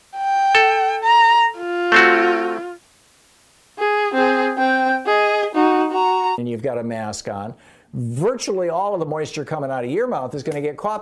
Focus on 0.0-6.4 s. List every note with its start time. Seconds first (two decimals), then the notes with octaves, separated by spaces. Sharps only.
0.17 G5
0.55 A4
1.04 A#5
1.59 F4
1.92 A3 C4 F#4
3.79 G#4
4.14 C4 G#4
4.58 C4 G5
5.06 G#4 D#5
5.55 D#4 F#4
5.91 F#4 A#5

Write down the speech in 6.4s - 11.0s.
and you've got a mask on, virtually all of the moisture coming out of your mouth is going to get caught